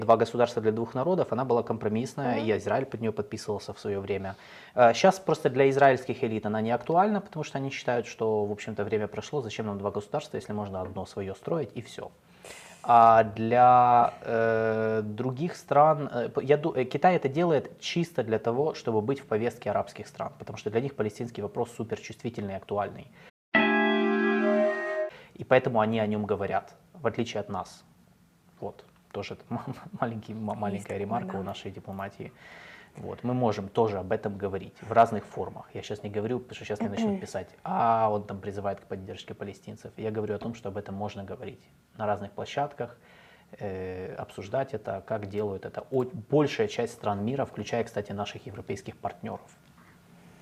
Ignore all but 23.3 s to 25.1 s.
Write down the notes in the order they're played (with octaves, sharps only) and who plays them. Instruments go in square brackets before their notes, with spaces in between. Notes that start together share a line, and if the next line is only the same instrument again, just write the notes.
[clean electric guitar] A3 D4 A5 [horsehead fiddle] F4 G4 [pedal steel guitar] E5 G#5
[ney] D#5